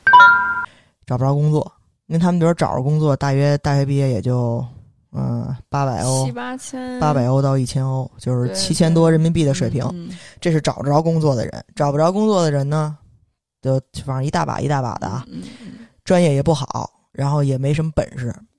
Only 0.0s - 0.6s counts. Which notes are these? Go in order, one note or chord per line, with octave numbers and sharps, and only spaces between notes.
G6
B5
F6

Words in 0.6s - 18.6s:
找不着工作，因为他们那边找着工作，大约大学毕业也就嗯八百欧七，八千，八百欧到一千欧，就是对七千多人民币的水平。嗯这是找着工作的人，找不着工作的人呢，就反正一大把一大把的啊，专业也不好，然后也没什么本事，